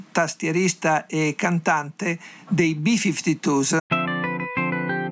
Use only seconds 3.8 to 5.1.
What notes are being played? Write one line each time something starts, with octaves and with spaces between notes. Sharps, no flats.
D3 F3 C4 E5
D5
B4
B4
D3 F3 C4 C5
B4
G4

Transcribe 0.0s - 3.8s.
tastierista e cantante dei B-52s,